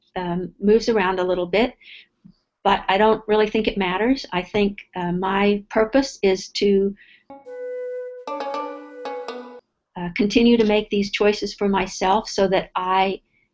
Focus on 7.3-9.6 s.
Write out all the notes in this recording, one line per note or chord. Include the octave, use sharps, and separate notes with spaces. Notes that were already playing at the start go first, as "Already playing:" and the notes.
Already playing: C#4
B4
D4 C#5
C#4 C#5
D4
B4
C#4
B3